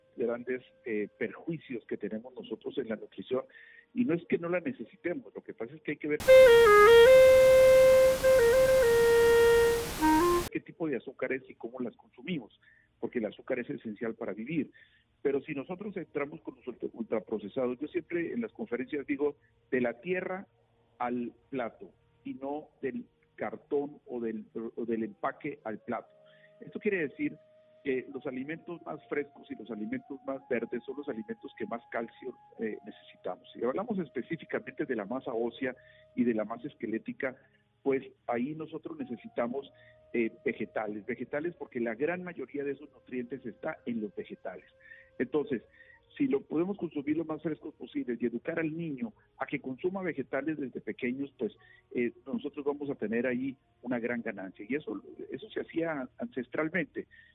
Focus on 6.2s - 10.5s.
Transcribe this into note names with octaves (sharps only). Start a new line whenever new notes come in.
C5
A#4
G#4
A#4
C5
C5
A#4
C5
C5
A#4
D#4
F4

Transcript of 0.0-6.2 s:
grandes eh, perjuicios que tenemos nosotros en la nutrición y no es que no la necesitemos, lo que pasa es que hay que ver